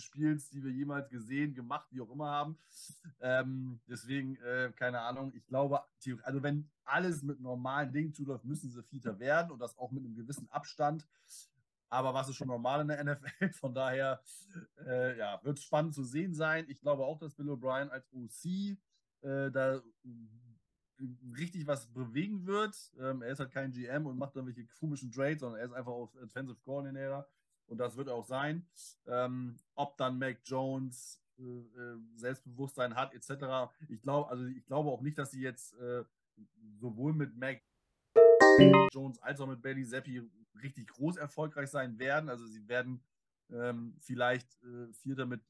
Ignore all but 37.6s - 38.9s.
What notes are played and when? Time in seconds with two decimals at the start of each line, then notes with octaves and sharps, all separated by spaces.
38.16 A4 A#4 E5
38.40 D#4 G4 C5 A#6
38.58 C#3 F#3 G4 D5 F#7
38.73 A#5 C6 D#6